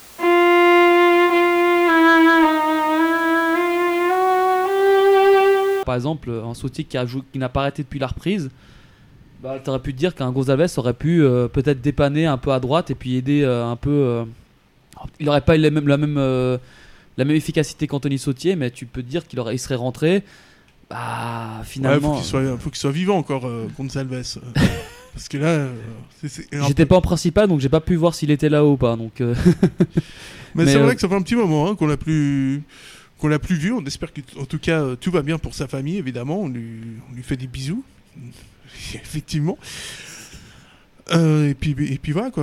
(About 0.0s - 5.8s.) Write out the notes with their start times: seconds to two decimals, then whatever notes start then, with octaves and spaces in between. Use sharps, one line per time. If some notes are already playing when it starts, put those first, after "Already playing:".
0.21 F4
1.32 F4
1.87 E4
2.43 D#4
2.99 E4
3.54 F4
4.09 F#4
4.66 G4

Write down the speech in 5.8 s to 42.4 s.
par exemple, un Sautier qui, a joué- qui n'a pas arrêté depuis la reprise. Bah, t'aurais pu te dire qu'un Gonzalez aurait pu peut-être dépanner un peu à droite et puis aider un peu. il n'aurait pas eu la même, la même efficacité qu'Anthony Sautier, mais tu peux te dire qu'il aurait, il serait rentré. Bah, Ouais, finalement. faut qu'il soit, faut qu'il soit vivant encore, euh, Gonzalves. euh, parce que là, euh, c'est- J'étais peu- pas en principal, donc j'ai pas pu voir s'il était là ou pas. Donc, euh, Mais, mais, c'est euh, vrai que ça fait un petit moment hein, qu'on l'a plus, qu'on l'a plus vu. On espère qu'en tout cas euh, tout va bien pour sa famille, évidemment. On lui, on lui fait des bisous, effectivement. Euh, et puis et puis voilà quoi.